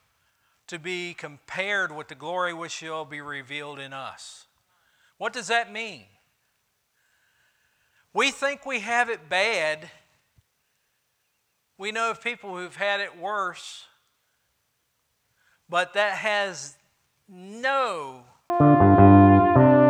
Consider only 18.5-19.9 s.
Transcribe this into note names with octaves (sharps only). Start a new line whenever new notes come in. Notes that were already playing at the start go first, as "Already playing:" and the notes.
Already playing: F4
D3
G2
G2
C3 D4